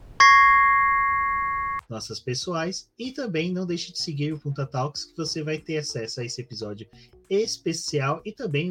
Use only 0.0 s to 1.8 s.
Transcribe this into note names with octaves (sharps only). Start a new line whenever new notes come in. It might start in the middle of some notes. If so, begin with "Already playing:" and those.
C#6 G#6 A#6 C7